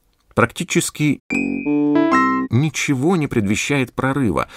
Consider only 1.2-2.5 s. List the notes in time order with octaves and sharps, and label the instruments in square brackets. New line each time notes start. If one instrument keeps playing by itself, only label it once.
[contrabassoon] F#1 [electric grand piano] D7 D#7
[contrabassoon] D3
[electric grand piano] E4
[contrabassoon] C2 [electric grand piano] C6 E6 A#6